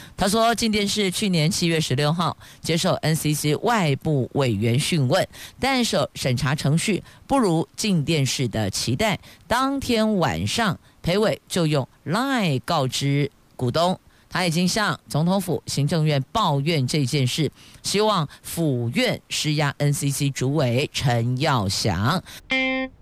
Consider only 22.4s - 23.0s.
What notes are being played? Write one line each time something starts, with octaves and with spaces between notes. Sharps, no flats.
C4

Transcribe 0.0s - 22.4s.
他说，静电视去年七月十六号接受 NCC 外部。委员讯问，但是审查程序不如静电视的期待。当天晚上，裴伟就用 LINE 告知股东，他已经向总统府行政院抱怨这件事，希望府院施压 NCC 主委陈耀祥。